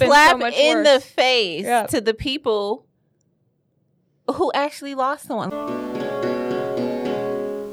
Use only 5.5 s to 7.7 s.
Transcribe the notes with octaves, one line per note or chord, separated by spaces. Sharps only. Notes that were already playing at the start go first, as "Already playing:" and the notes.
Already playing: A3 D4
B2
G#3
C#4
B2 F#4
G#3 C#4
B2
G#3 C#4